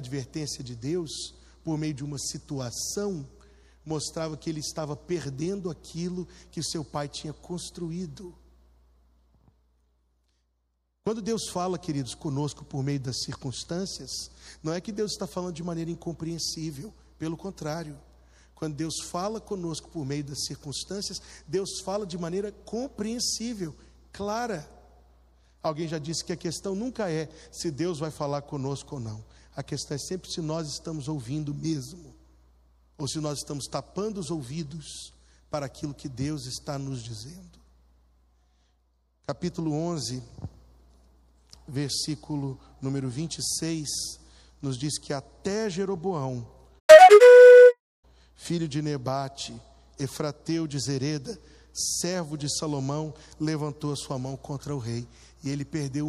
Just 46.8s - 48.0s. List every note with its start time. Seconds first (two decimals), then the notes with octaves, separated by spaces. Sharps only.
46.89 D#5
47.00 F#5
47.10 G#4
47.20 B4